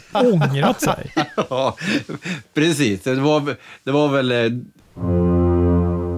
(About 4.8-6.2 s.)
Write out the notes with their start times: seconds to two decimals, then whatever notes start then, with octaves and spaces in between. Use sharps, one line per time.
4.99 F2